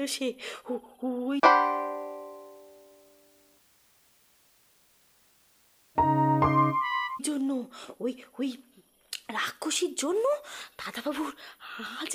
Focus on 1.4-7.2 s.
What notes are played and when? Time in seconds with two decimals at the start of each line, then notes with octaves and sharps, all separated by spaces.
1.43 D4 G4 C5 F#5 B5
5.98 C#3 D#4 A#5
6.42 C6 D6
6.82 B5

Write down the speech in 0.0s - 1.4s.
সে। ওই